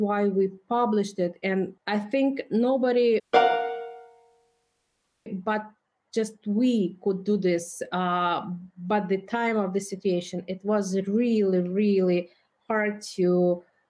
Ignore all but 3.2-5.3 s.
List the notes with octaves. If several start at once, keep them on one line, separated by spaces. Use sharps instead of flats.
A#4 F5 F#5 A#5